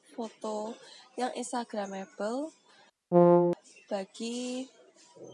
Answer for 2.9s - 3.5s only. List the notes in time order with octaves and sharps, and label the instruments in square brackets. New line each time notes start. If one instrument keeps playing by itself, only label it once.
[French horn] F3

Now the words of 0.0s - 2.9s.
foto yang instagramable